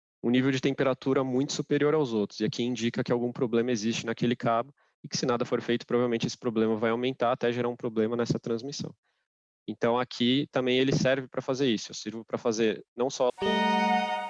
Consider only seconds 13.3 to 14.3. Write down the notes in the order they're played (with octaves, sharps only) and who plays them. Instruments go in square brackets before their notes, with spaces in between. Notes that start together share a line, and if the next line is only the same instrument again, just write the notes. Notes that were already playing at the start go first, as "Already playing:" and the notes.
[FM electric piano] G3 A3 [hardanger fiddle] D#5 [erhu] F#5 [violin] A#5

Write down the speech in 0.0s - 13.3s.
um nível de temperatura muito superior aos outros, e aqui indica que algum problema existe naquele cabo, e que se nada for feito, provavelmente esse problema vai aumentar até gerar um problema nessa transmissão. Então aqui também ele serve para fazer isso, eu sirvo para fazer não só a